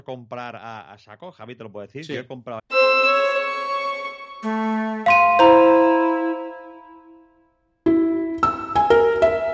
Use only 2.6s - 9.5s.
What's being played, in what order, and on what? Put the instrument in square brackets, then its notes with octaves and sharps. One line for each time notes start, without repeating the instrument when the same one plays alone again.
[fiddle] C5 E6
C#5
C#6
[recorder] A3
[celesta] F5 C6 D#7
[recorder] E4 [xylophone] C5 A#5
[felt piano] E4
E6
G#5
A#4
E5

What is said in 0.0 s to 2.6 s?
comprar a, a saco, Javi te lo puedo decir. Sí. Yo he comprado